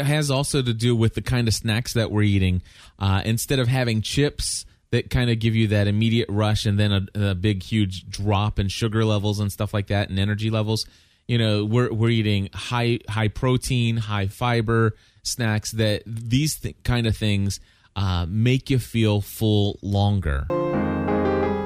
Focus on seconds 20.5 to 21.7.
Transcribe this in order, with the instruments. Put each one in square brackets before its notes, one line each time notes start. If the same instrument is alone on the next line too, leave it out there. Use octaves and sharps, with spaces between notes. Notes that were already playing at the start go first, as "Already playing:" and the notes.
Already playing: [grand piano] D3 F3 C5
F2 D#3 G#3
F2 D#3 G#3 G#4
G4
G3 G#4